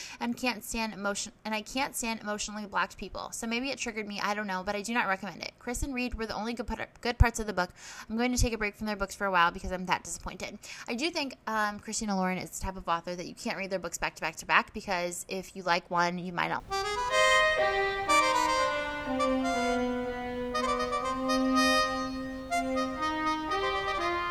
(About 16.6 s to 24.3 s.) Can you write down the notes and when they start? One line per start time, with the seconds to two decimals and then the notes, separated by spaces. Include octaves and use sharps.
16.71 G4
16.84 G#4
16.97 B4
17.10 C5 D#5
17.59 G4
18.09 D#4 D5
18.21 C5
18.34 B4
18.48 C5
18.58 D4
19.07 C4
19.19 D5
19.44 F5
19.57 B3
20.06 B3
20.54 B3 D#5
20.62 C5
20.67 D5
20.79 D#5
20.92 D5
21.04 C4 C5
21.28 D#5
21.54 D#5
22.51 C4 F5
22.76 D#5
23.01 D#4 D#5
23.26 D#5
23.51 G4 D#5
23.63 C5
23.74 D5
23.87 D#5
23.93 D5
24.00 F4 D#5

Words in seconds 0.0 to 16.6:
and can't stand emotion and I can't stand emotionally blocked people. So maybe it triggered me, I don't know, but I do not recommend it. Chris and Reed were the only good, good parts of the book. I'm going to take a break from their books for a while because I'm that disappointed. I do think um, Christina Lauren is the type of author that you can't read their books back to back to back because if you like one, you might not